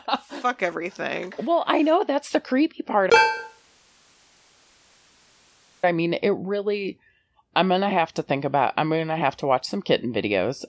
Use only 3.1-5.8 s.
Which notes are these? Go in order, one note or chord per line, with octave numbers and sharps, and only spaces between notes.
A#4 A5 G6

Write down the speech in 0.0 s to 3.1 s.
fuck everything. Well, I know that's the creepy part.